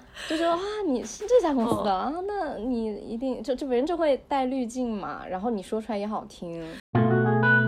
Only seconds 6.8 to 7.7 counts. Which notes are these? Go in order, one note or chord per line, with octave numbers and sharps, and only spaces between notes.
B2 A3 F4
F#4
G#4
B4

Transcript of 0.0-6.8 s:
就说啊，你是这家公司的啊，那你一定就就别人就会带滤镜嘛，然后你说出来也好听。